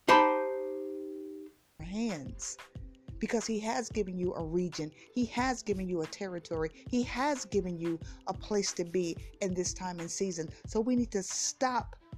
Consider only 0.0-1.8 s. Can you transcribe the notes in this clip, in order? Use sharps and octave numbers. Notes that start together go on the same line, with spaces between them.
D#4 G4 C5 A5 B5